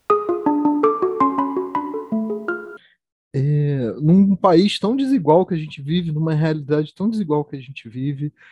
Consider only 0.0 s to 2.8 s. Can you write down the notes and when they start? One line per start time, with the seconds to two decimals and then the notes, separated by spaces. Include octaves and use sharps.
0.10 G#4 D#6
0.29 F4
0.46 D4
0.65 D4
0.83 A4 D6
1.02 F#4
1.20 C#4 C6
1.38 C#4 B5
1.57 F#4
1.75 D4 B5
1.94 A4
2.12 A3
2.30 G#4
2.48 F4 F6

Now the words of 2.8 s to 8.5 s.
é, num país tão desigual que a gente vive, numa realidade tão desigual que a gente vive,